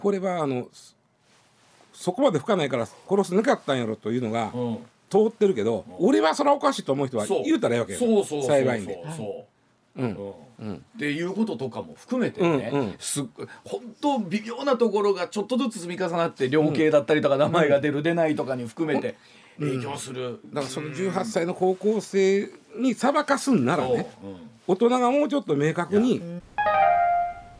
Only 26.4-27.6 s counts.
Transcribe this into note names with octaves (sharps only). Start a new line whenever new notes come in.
G#5
D#5
G5
F5